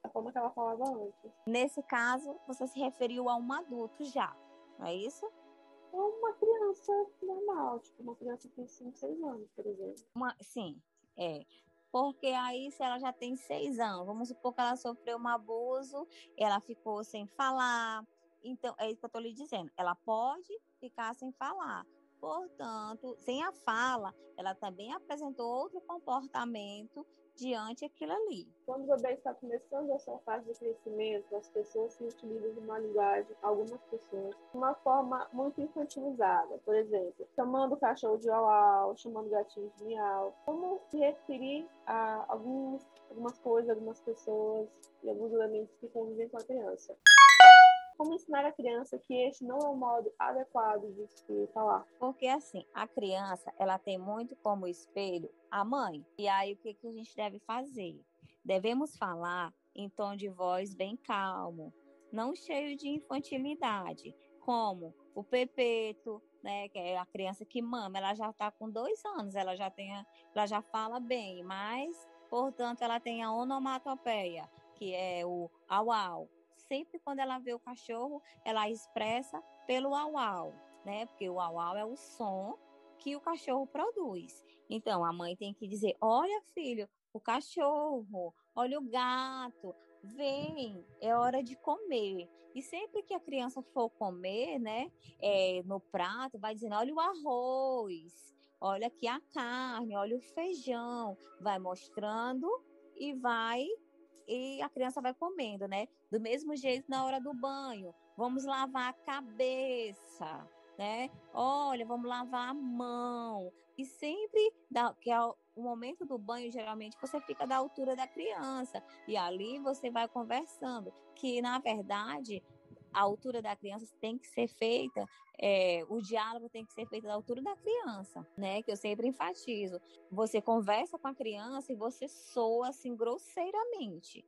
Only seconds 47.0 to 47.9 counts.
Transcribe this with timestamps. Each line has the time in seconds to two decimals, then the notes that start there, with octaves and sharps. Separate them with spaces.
47.06 G#6
47.18 C#6
47.29 B6
47.40 F#5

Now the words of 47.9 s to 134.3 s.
Como ensinar a criança que este não é o modo adequado de se falar? Porque assim, a criança, ela tem muito como espelho a mãe. E aí o que, que a gente deve fazer? Devemos falar em tom de voz bem calmo, não cheio de infantilidade, como o Pepeto, né, que é a criança que mama, ela já está com dois anos, ela já tem, a, ela já fala bem, mas, portanto, ela tem a onomatopeia, que é o au-au. Sempre quando ela vê o cachorro, ela expressa pelo au-au, né, porque o au-au é o som que o cachorro produz. Então, a mãe tem que dizer: olha, filho, o cachorro, olha o gato, vem, é hora de comer. E sempre que a criança for comer, né, é, no prato, vai dizendo: olha o arroz, olha aqui a carne, olha o feijão, vai mostrando e vai e a criança vai comendo, né? Do mesmo jeito na hora do banho, vamos lavar a cabeça, né? Olha, vamos lavar a mão. E sempre dá, que é o momento do banho, geralmente você fica da altura da criança. E ali você vai conversando. Que, na verdade, a altura da criança tem que ser feita, é, o diálogo tem que ser feito da altura da criança, né? Que eu sempre enfatizo. Você conversa com a criança e você soa assim grosseiramente.